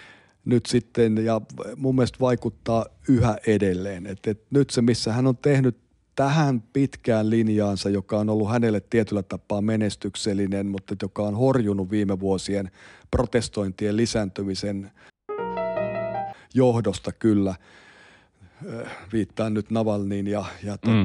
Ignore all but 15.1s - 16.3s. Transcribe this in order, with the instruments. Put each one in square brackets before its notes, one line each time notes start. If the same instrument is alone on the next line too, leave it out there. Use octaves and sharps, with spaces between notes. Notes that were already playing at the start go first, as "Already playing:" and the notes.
[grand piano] G#4
B1 A#4
E5
A#2 G3 D#5
E5
G5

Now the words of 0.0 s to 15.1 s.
nyt sitten ja mun mielestä vaikuttaa yhä edelleen. Et, et nyt se, missä hän on tehnyt tähän pitkään linjaansa, joka on ollut hänelle tietyllä tapaa menestyksellinen, mutta joka on horjunut viime vuosien protestointien lisääntymisen